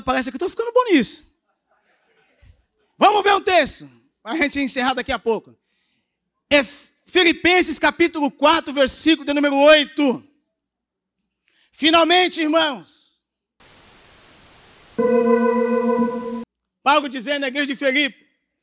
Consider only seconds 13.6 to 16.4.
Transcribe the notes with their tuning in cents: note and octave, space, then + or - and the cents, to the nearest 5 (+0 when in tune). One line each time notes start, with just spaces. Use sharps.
A#3 +0 B4 +15